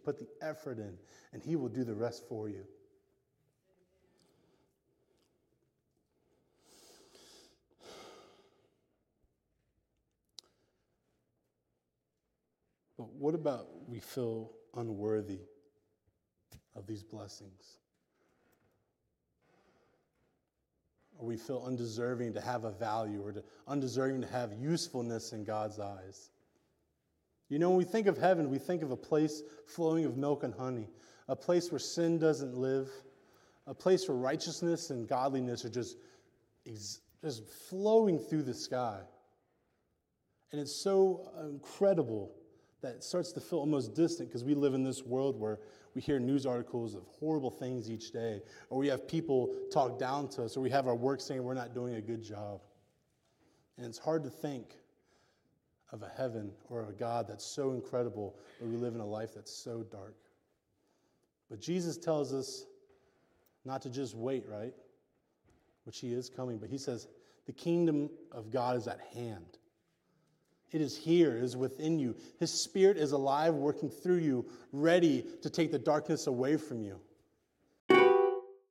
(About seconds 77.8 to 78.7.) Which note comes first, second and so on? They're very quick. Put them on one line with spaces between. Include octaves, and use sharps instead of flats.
F#4 G4 B4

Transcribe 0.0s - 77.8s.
put the effort in, and He will do the rest for you. But what about we feel unworthy of these blessings? Or we feel undeserving to have a value or to, undeserving to have usefulness in God's eyes. You know, when we think of heaven, we think of a place flowing of milk and honey, a place where sin doesn't live, a place where righteousness and godliness are just, just flowing through the sky. And it's so incredible that starts to feel almost distant because we live in this world where we hear news articles of horrible things each day, or we have people talk down to us, or we have our work saying we're not doing a good job. And it's hard to think of a heaven or a God that's so incredible, but we live in a life that's so dark. But Jesus tells us not to just wait, right? Which he is coming, but he says, the kingdom of God is at hand. It is here, it is within you. His spirit is alive, working through you, ready to take the darkness away from you.